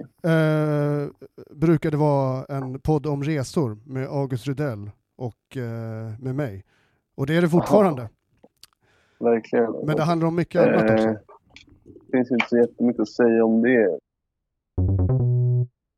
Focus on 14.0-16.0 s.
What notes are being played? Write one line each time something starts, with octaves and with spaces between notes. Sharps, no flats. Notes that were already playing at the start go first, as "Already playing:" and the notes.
F#2
G2
F#2
C3
B2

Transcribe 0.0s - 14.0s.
eh, brukade vara en podd om resor med August Rydell och eh, med mig. Och det är det fortfarande. Verkligen. Men det handlar om mycket annat Eh, också. Det finns inte så jättemycket att säga om det,